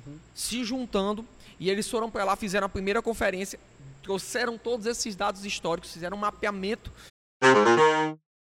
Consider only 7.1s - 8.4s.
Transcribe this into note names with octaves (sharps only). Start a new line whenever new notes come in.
C3
G#2
A#2
D#3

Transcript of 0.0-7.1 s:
se juntando e eles foram para lá, fizeram a primeira conferência, trouxeram todos esses dados históricos, fizeram um mapeamento